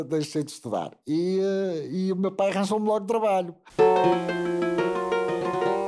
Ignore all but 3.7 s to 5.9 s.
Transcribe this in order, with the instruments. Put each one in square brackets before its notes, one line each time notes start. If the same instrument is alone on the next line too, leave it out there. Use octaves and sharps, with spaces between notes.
[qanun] F#3 [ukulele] A4
[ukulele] C5
[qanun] F3
[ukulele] E4
C5
E4
E4
[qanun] F#3 [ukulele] A#4
[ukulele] F4
A#4
[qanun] F3 [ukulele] D#5
[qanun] F#3 [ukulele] F4
[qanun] F#3
[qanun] G3 [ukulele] A#4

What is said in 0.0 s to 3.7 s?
deixei de estudar. E, eh, e o meu pai arranjou-me logo trabalho.